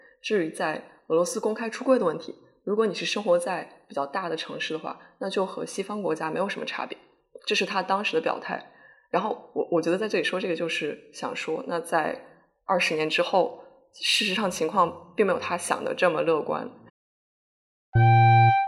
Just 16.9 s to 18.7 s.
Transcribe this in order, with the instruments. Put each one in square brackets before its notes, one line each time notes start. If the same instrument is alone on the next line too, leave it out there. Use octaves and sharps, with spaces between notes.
[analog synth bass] A#2 [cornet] G5